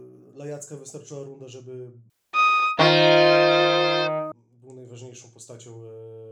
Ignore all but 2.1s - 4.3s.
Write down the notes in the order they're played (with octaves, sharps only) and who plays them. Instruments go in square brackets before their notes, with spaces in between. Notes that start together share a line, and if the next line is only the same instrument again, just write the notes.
[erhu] D#6
[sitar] D#3 [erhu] F4 [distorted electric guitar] C5